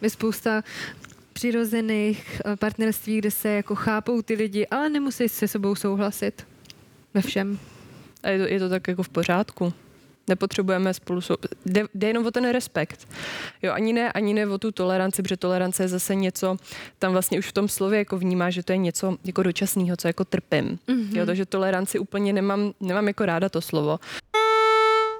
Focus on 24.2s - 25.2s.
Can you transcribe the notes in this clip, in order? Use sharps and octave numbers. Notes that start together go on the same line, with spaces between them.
A4